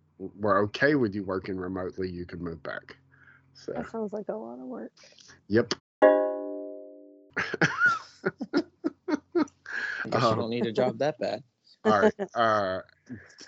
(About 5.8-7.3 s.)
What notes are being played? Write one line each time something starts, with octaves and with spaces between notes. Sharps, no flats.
D4 F4 G4 C5 D#5